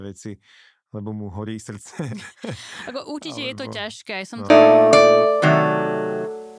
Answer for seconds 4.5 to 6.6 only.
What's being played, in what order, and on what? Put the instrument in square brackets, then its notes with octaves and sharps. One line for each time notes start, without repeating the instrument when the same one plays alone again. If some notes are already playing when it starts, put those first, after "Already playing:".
Already playing: [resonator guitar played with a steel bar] A#2 A3 D#4 D5
D5
C3 D#3 F#3 A3